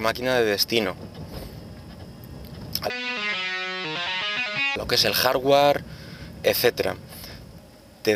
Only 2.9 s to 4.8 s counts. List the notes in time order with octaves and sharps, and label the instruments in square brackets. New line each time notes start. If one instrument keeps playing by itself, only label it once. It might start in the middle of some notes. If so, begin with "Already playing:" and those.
Already playing: [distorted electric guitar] B3
G#3
F#3
D#3
F3
F#3
G#3
B3
G#3
C#4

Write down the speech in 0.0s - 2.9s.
máquina de destino a